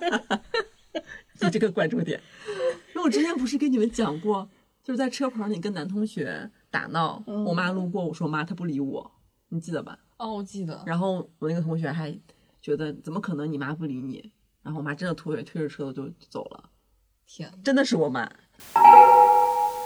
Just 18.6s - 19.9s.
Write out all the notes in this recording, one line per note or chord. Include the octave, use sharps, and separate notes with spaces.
A#5
G#5
B4